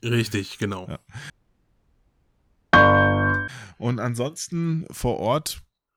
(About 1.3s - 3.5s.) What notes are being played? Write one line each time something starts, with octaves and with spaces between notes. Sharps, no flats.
G1 C#6 G6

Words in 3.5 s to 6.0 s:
Und ansonsten vor Ort,